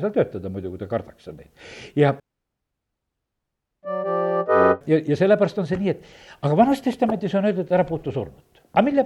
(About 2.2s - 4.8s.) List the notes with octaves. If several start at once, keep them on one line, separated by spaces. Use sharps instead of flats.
F#3 D5
F3 G4 D5
F#2 G4 A4 B4 D#5